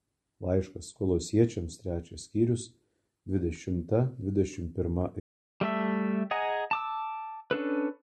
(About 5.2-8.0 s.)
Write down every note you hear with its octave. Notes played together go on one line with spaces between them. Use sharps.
G3 A3 A4 E5
G#4 D#5 F#5 G#5 A#5
A5 D6 E6
C#4 D4 A4 B4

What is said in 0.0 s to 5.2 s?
Laiškas kolosiečiams trečias skyrius 20-21